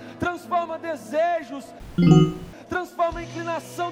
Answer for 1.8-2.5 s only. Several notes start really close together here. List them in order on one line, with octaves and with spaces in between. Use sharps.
F3 C4 D#3 F#4